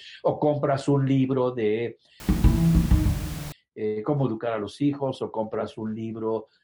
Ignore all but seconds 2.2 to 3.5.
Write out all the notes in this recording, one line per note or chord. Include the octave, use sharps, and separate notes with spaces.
F3
E3
E3
D#3
D3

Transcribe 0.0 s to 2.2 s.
O compras un libro de